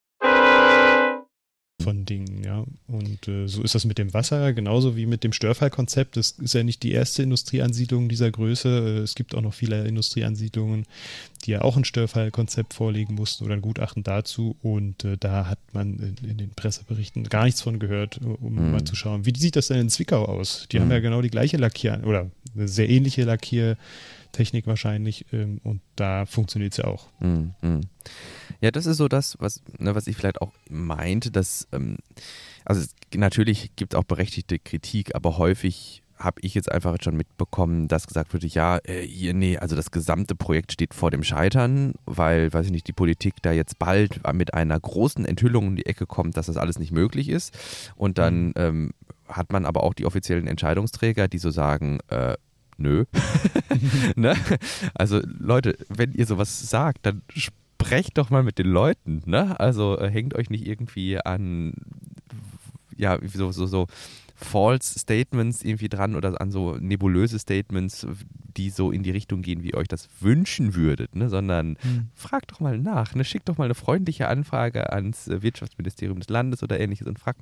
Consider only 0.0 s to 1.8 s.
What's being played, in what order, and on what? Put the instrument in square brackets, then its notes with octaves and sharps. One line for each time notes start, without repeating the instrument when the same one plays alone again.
[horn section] C4 D4 G#4 A#4 B4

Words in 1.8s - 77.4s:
von Dingen, ja. Und äh, so ist das mit dem Wasser, genauso wie mit dem Störfallkonzept. Das ist ja nicht die erste Industrieansiedlung dieser Größe. Äh, es gibt auch noch viele Industrieansiedlungen, die ja auch ein Störfallkonzept vorlegen mussten oder ein Gutachten dazu. Und äh, da hat man in, in, den Presseberichten gar nichts von gehört, um mm. mal zu schauen, wie sieht das denn in Zwickau aus? Die haben ja genau die gleiche Lackier oder eine sehr ähnliche Lackier Technik wahrscheinlich ähm, und da funktioniert es ja auch. Mm, mm. Ja, das ist so das, was, ne, was ich vielleicht auch meinte, dass, ähm, also es, natürlich gibt es auch berechtigte Kritik, aber häufig habe ich jetzt einfach schon mitbekommen, dass gesagt wird, ja, äh, hier, nee, also das gesamte Projekt steht vor dem Scheitern, weil, weiß ich nicht, die Politik da jetzt bald mit einer großen Enthüllung um die Ecke kommt, dass das alles nicht möglich ist. Und dann mhm. ähm, hat man aber auch die offiziellen Entscheidungsträger, die so sagen, äh, nö. ne? Also Leute, wenn ihr sowas sagt, dann sprecht doch mal mit den Leuten. Ne? Also äh, hängt euch nicht irgendwie an, ja, so, so, so False Statements irgendwie dran oder an so nebulöse Statements, die so in die Richtung gehen, wie ihr euch das wünschen würdet, ne? sondern hm. fragt doch mal nach, ne? schickt doch mal eine freundliche Anfrage ans äh, Wirtschaftsministerium des Landes oder ähnliches und fragt